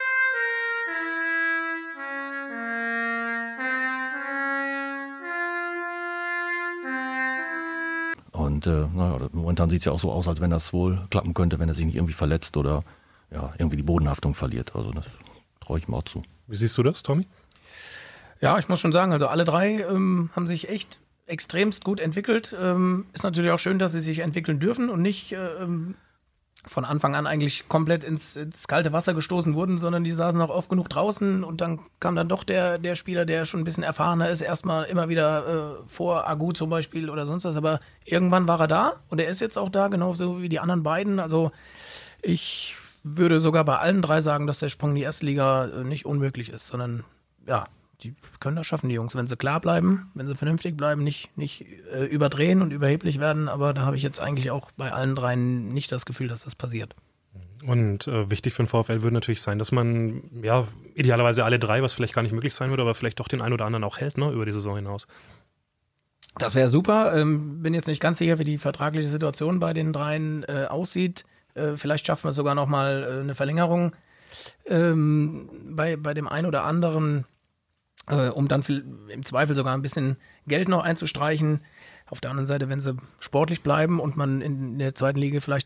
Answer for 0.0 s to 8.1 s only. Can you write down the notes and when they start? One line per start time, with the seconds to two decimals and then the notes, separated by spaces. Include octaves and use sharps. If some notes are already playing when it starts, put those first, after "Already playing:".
Already playing: C5
0.34 A#4
0.88 E4
1.96 C#4
2.51 A#3
3.59 C4
4.13 C#4
5.22 F4
5.76 F4
6.85 C4
7.39 E4